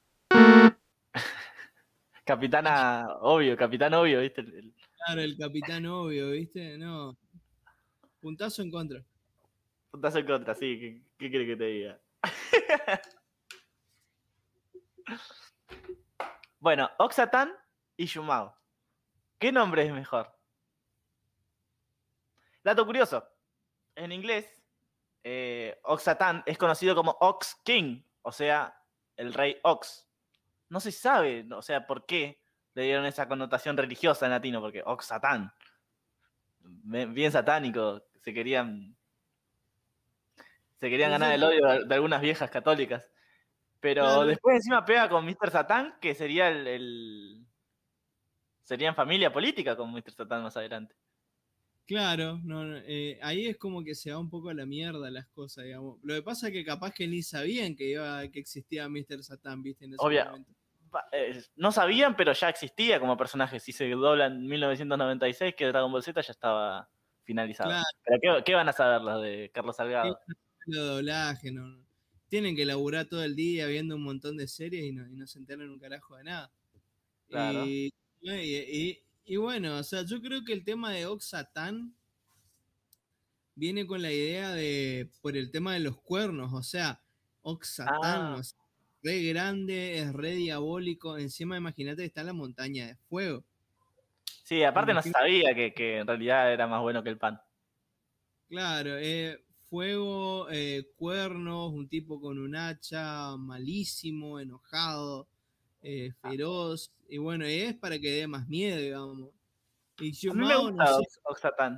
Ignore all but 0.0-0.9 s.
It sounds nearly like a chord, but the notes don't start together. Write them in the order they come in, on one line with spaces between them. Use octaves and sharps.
F#4 A#3 A3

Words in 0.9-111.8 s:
Capitana, obvio, capitán obvio, ¿viste? Claro, el capitán obvio, ¿viste? No. Puntazo en contra. Puntazo en contra, sí, ¿qué, qué que te diga? bueno, Oxatan y Shumao. ¿Qué nombre es mejor? Dato curioso. En inglés, eh, Oxatan es conocido como Ox King, o sea, el rey Ox. No se sabe, o sea, por qué le dieron esa connotación religiosa en latino, porque Oxatan. Bien satánico, se querían se querían ganar el odio de, algunas viejas católicas. Pero Claro. después encima pega con Mr. Satán, que sería el, el- Sería en familia política con Mr. Satán más adelante. Claro, no, no, eh, ahí es como que se va un poco a la mierda las cosas, digamos. Lo que pasa es que capaz que ni sabían que iba, que existía Mr. Satan, ¿viste? En ese Obvio. momento. Eh, no sabían, pero ya existía como personaje. Si se dobla en 1996, que Dragon Ball Z ya estaba finalizado. Claro. Pero ¿qué, qué van a saber los de Carlos Salgado? Lo doblaje, no. Tienen que laburar todo el día viendo un montón de series y no, y no se enteran un carajo de nada. Claro. Y, y- bueno, o sea, yo creo que el tema de Oxatan viene con la idea de, por el tema de los cuernos, o sea, Oxatan, Ah. o sea, re grande, es re diabólico, encima imagínate que está en la montaña de fuego. Sí, aparte no sabía que, que en realidad era más bueno que el pan. Claro, eh, fuego, eh, cuernos, un tipo con un hacha, malísimo, enojado, eh, feroz, y bueno, es para que dé más miedo, digamos. Y gusta no sé, Ox- Oxatan.